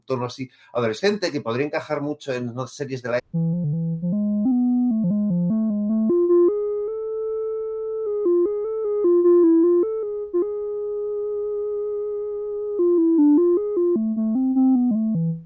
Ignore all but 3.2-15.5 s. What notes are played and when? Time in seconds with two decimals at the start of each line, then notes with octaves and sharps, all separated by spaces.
3.33 E3
3.53 F3
3.64 D3
3.73 E3
4.02 F3
4.12 G#3
4.45 C4
4.51 B3
4.91 A3
5.04 F3
5.11 G#3
5.30 F3
5.50 A3
5.70 G#3
5.89 A3
6.10 F4
6.29 F4
6.48 G#4
6.88 A4
8.06 G#4
8.25 F4
8.46 G#4
8.65 A4
8.85 G#4
9.04 F4
9.24 F4
9.43 E4
9.63 F4
9.83 A4
10.03 G#4
10.33 F4
10.42 G#4
12.79 F4
12.98 E4
13.18 D4
13.38 F4
13.57 G#4
13.77 F4
13.96 A3
14.16 A3
14.35 C4
14.55 C4
14.75 B3
14.91 G#3
14.95 A3
15.15 E3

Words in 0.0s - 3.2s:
tono así adolescente, que podría encajar mucho en ¿no? series de la